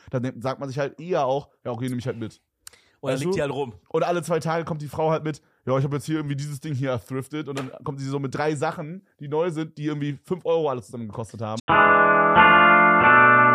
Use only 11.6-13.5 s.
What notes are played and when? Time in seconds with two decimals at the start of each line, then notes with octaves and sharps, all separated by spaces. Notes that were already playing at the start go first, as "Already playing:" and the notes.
11.69 E3 G#3 D4
12.36 F3 A3 D4 F4
13.01 B2 A3 D4 A4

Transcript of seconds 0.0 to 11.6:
Dann sagt man sich halt eher auch, ja, okay, nehme ich halt mit. Dann Weißt liegt die halt rum. Und alle zwei Tage kommt die Frau halt mit, ja, ich habe jetzt hier irgendwie dieses Ding hier thrifted und dann kommt sie so mit drei Sachen, die neu sind, die irgendwie fünf Euro alle zusammen gekostet haben.